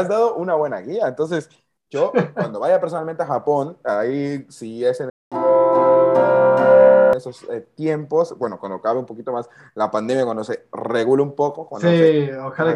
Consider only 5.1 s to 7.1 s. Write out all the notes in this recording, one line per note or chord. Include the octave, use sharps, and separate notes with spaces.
C3 F3 C4 E4
C3 F3 C4 E4
C3 G3 A#3
C3 G3 A#3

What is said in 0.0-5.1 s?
has dado una buena guía, entonces yo, cuando vaya personalmente a Japón, ahí si es en